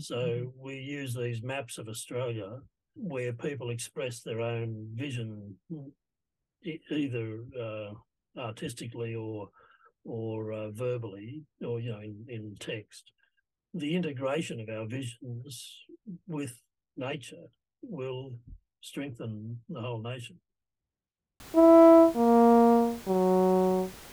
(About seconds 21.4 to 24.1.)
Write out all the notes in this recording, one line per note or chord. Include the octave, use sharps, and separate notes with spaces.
E4
A#3
F#3